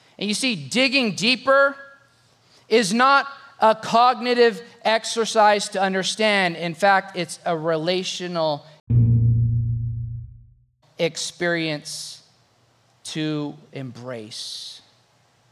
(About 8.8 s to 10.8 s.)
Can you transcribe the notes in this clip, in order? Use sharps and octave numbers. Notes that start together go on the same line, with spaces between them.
F1 B1 A#2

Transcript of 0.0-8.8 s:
And you see, digging deeper is not a cognitive exercise to understand. In fact, it's a relational